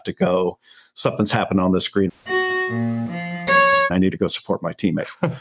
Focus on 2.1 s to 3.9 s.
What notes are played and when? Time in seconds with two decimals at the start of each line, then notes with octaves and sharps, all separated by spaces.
2.27 F#4
2.69 A#2
3.09 F3
3.47 C#5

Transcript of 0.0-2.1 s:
to go." something's happened on the screen.